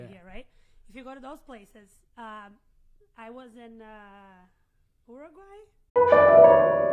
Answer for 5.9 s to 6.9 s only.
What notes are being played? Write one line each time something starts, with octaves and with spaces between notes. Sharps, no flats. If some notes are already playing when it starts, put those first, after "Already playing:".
B4
D5
E5
B4
C#5